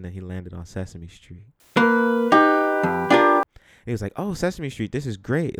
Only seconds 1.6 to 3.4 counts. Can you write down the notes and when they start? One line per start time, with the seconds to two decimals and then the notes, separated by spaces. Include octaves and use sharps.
1.77 A#3 B4
2.32 D#4 G4
2.83 F2
3.10 D4 F4 G4 A#4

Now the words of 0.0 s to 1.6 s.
then he landed on sesame street.